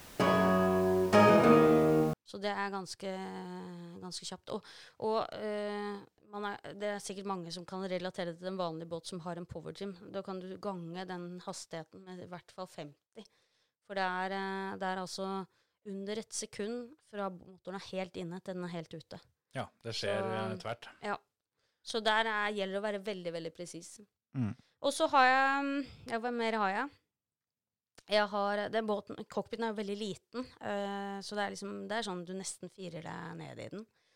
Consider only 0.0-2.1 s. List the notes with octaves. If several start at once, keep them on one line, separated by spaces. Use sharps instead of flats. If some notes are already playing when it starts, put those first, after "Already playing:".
F#2 F#3 E4 G#4 C#5
G#2 G#3 A#4 D#5 G#5 D#6
E2 E3
D#2 D#3